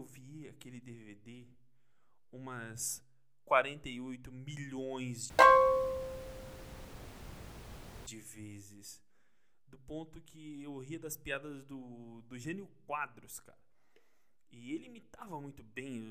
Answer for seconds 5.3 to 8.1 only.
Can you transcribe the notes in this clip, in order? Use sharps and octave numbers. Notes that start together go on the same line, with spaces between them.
C5 B5 C#6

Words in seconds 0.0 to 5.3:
eu vi aquele DVD umas 48 milhões